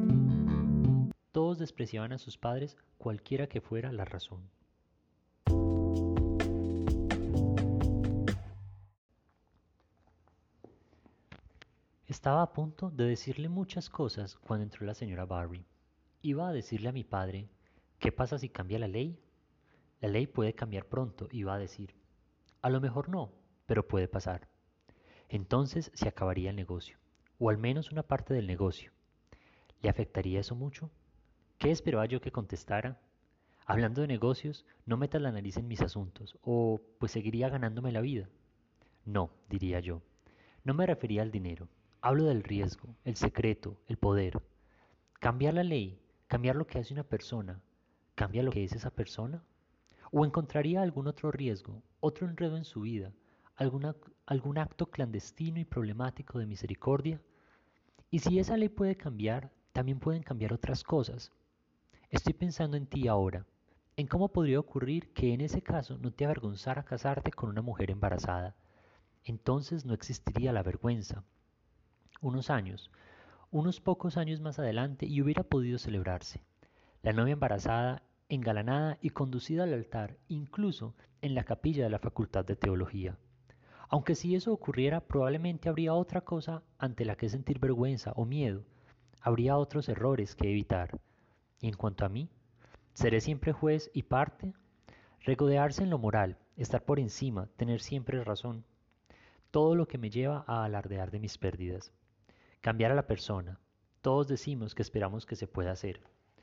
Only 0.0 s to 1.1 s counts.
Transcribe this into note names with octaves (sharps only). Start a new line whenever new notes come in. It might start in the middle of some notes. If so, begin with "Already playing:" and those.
Already playing: F#3 A3
C3
D2
D2
D2
C3